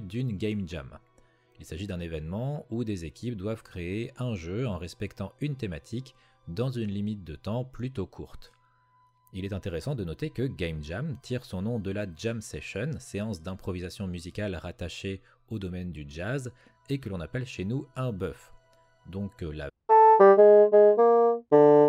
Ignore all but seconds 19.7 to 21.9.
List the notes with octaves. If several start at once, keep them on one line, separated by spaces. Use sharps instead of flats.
A4
G3
G#3
G#3
A#3
D3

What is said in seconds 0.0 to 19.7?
d'une Game Jam. Il s'agit d'un événement où des équipes doivent créer un jeu en respectant une thématique dans une limite de temps plutôt courte. Il est intéressant de noter que Game Jam tire son nom de la Jam Session, séance d'improvisation musicale rattachée au domaine du jazz, et que l'on appelle chez nous un bœuf. Donc euh, la